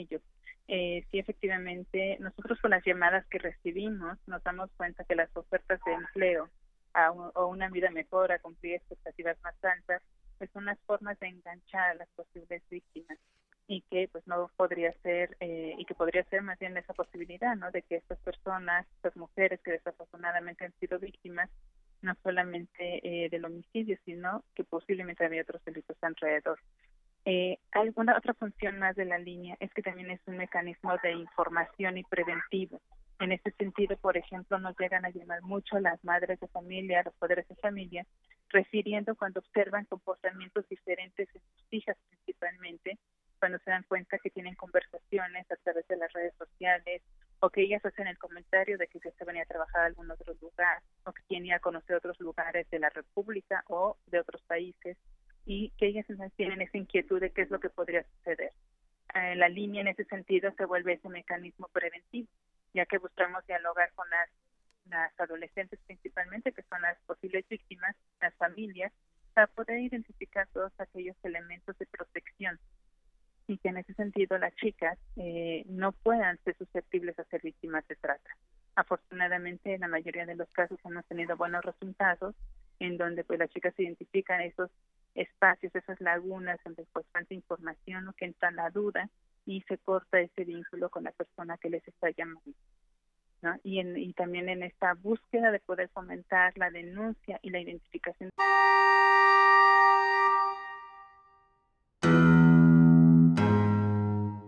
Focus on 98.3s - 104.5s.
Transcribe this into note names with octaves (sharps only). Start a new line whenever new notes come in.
G4 A#5
E2
G#2